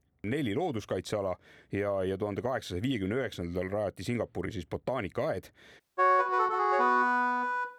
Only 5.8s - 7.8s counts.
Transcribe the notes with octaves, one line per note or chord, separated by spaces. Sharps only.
F#4 C#5
B4
F#4
B4
A4
F#4 A4
G#4
C#5
B3 B4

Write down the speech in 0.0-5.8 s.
neli looduskaitseala ja, ja tuhande kaheksasaja viiekümne üheksandal rajati Singapuri siis botaanikaaed,